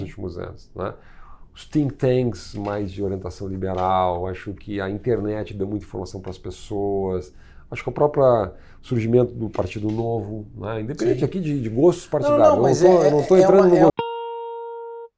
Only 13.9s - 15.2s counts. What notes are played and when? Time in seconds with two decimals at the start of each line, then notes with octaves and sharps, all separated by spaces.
13.99 A#4